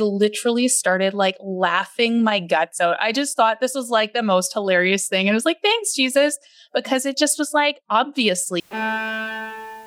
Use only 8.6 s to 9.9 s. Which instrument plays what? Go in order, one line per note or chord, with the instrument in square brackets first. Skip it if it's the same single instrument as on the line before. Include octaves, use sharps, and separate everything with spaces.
[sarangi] A3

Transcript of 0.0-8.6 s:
literally started like laughing my guts out. I just thought this was like the most hilarious thing. And it was like, thanks, Jesus, because it just was like, obviously